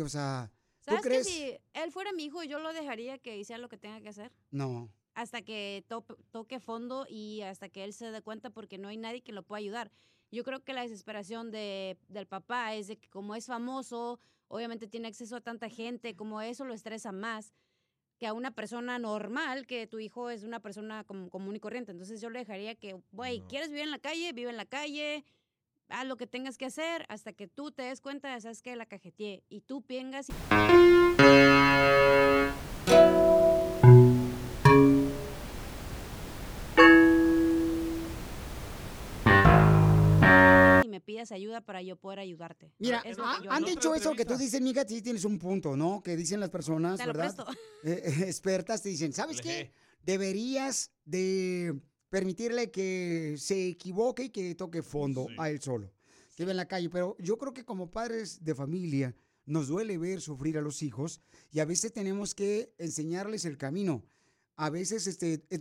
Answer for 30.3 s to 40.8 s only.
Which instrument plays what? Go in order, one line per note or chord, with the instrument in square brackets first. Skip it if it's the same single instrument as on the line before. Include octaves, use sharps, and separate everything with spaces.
[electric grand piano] G#2
F4
C#3
[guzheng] F#3 B3 E4
[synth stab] B2
[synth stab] C#3 [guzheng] D5
[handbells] E4 B4 C#6 G#6
[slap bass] G2
G#1
F#2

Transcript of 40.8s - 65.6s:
y me pidas ayuda para yo poder ayudarte. Mira, Es que yo han dicho eso que tú dices, mija, sí tienes un punto, ¿no? Que dicen las personas, Te ¿verdad? Eh, eh, expertas te dicen, ¿sabes qué? Deberías de permitirle que se equivoque y que toque fondo a él solo, que vive en la calle. Pero yo creo que como padres de familia nos duele ver sufrir a los hijos y a veces tenemos que enseñarles el camino. A veces este, es